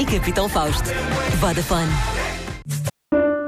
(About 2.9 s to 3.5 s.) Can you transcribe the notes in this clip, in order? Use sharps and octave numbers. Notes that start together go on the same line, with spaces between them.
D4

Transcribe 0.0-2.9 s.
e Capitão Fausto. Vodafone.